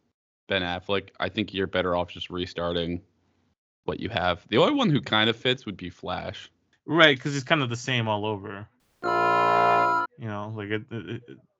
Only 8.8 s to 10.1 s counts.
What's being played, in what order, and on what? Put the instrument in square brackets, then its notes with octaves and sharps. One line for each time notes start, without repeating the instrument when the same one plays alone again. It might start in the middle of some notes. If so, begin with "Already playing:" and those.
[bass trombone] A#1 [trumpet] F4 [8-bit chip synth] B5 E6 F6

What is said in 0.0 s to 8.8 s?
Ben Affleck. I think you're better off just restarting what you have. The only one who kind of fits would be Flash. Right, because it's kind of the same all over.